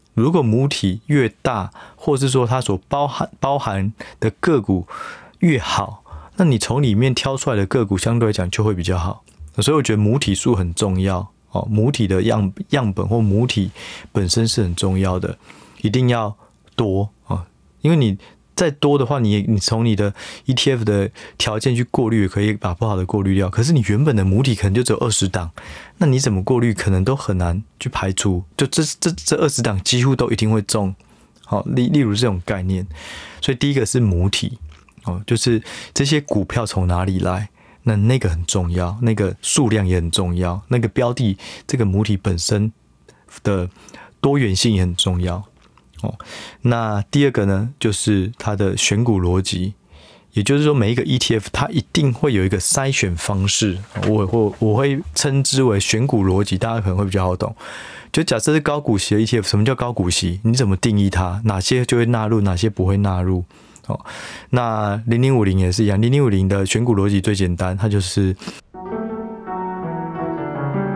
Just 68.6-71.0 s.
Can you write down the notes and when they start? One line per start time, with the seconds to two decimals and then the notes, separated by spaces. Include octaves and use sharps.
68.74 F#3 F#4
68.85 G4
68.92 A3 A4
69.09 A3 A4
69.46 F#3 F#4
69.76 F#4
69.82 E3 E4
70.15 F#4
70.19 E3 E4
70.38 D3 D4
70.55 C#3 C#4
70.74 G3 G4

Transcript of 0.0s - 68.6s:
如果母体越大，或是说它所包含包含的个股越好，那你从里面挑出来的个股相对来讲就会比较好。所以我觉得母体数很重要哦，母体的样样本或母体本身是很重要的。一定要多啊，因为你再多的话，你你从你的 ETF 的条件去过滤，可以把不好的过滤掉。可是你原本的母体可能就只有二十档，那你怎么过滤，可能都很难去排除。就这这这二十档几乎都一定会中。好，例例如这种概念，所以第一个是母体哦，就是这些股票从哪里来，那那个很重要，那个数量也很重要，那个标的这个母体本身的多元性也很重要。哦，那第二个呢，就是它的选股逻辑，也就是说，每一个 ETF 它一定会有一个筛选方式，我我我会称之为选股逻辑，大家可能会比较好懂。就假设是高股息的 ETF，什么叫高股息？你怎么定义它？哪些就会纳入，哪些不会纳入？哦，那零零五零也是一样，零零五零的选股逻辑最简单，它就是